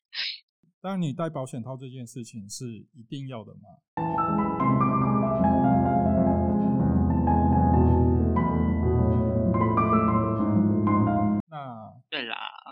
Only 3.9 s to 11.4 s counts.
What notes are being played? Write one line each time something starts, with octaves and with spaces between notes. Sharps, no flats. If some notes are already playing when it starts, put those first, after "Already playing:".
E3 A5
E3 E6
G#3
B5
G#3
C3 C6
C3 D6
C3
G#3 D6
G#3 E5
F2
G#5
C3
F5
F2
G#3 F5
F2 E5
F2
G#5
F2
G#3
C3
E2
E2
E2 A5
G#3 G#5 A5
C3
E2 G#5
B2 A5
B2
B2
A3
E2 B5
A3
E2
B2
A2
A2
A2
F3
C6
A3 B5
A3 D6
A3 E6
A2 C6
A3
G#2
F3
A3
G#2 C6
G#2
F5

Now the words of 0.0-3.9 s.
当然，你戴保险套这件事情是一定要的嘛。